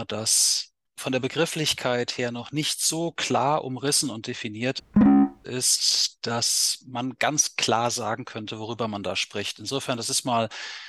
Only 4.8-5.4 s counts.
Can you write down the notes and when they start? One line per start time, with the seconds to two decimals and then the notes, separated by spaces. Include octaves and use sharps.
4.96 G#3
5.01 B3
5.05 C#4